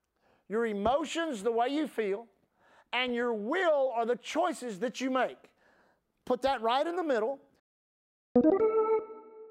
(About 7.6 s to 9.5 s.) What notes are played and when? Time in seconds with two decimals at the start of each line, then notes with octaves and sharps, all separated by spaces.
8.36 B3
8.44 D#4
8.52 G4
8.60 A4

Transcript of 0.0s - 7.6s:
your emotions, the way you feel, and your will are the choices that you make. Put that right in the middle,